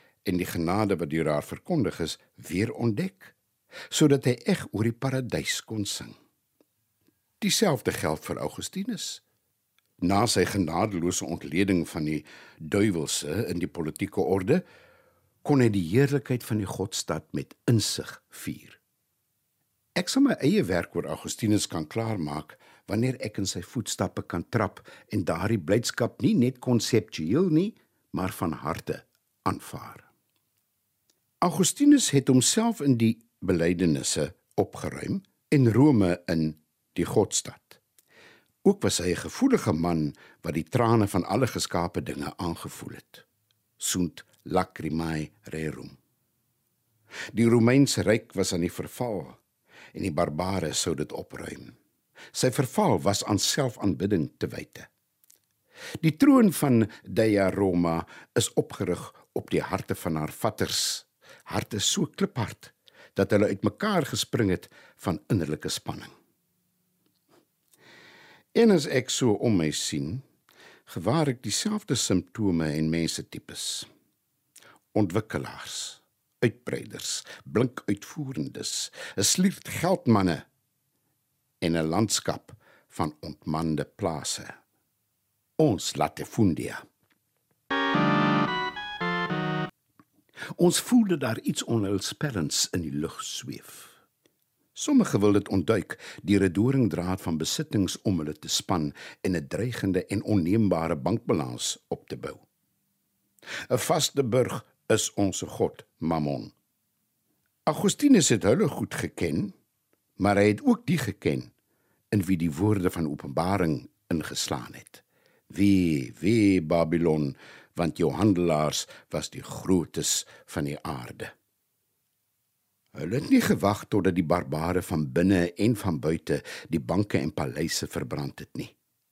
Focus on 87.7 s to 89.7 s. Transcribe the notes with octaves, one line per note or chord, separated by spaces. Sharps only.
C#4 G4 A#4 G#5
D3 F3 G3 A3 D4 D#4
F#4 B5
G#5
F3 A4 C6
D#3 F#3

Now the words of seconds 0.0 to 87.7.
en die genade wat deur haar verkondig is, weer ontdek, sodat hy eg oor die paradys kon sing. Dieselfde geld vir Augustinus na sy genadeloose ontleding van die duiwelse in die politieke orde kon hy die heerlikheid van die godstad met insig vier. Ek sal my eie werk oor Augustinus kan klaarmaak wanneer ek in sy voetstappe kan trap en daardie blydskap nie net konseptueel nie, maar van harte aanvaar. Augustinus het homself in die belydenisse opgeruim en Rome in die godstad. Ook was hy 'n gevoelige man wat die trane van alle geskape dinge aangevoel het. Sunt lacrimae rerum. Die Romeinse ryk was aan die verval en die barbare sou dit opruim. Sy verval was aan selfaanbidding te wyte. Die troon van Dea Roma is opgerig op die harte van haar vatters, harte so kliphard dat hulle uitmekaar gespring het van innerlike spanning. En as ek so om my sien, gewaar ek dieselfde simptome en mense tipes. Ontwikkelaars, uitbreiders, blink uitvoerendes, 'n sliert geldmanne en 'n landskap van ontmande plase. Ons latifundia.